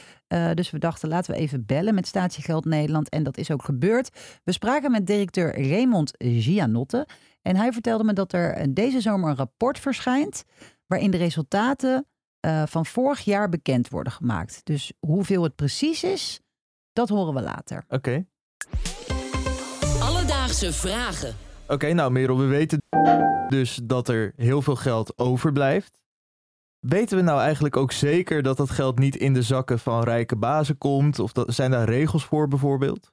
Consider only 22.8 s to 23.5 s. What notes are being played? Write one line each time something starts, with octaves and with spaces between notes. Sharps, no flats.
E3 A#3 D4 G5
F5
G5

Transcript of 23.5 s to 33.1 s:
dus dat er heel veel geld overblijft. Weten we nou eigenlijk ook zeker dat dat geld niet in de zakken van rijke bazen komt? Of dat, zijn daar regels voor bijvoorbeeld?